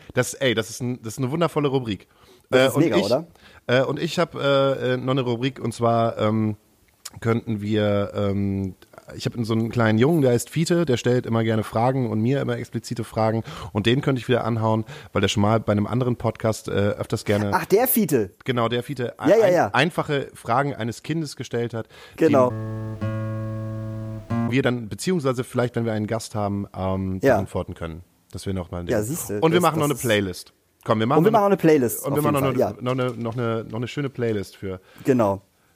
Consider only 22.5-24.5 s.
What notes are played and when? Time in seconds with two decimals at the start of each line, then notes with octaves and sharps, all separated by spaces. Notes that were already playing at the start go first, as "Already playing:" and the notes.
Already playing: A2
23.01 A2
24.30 A#2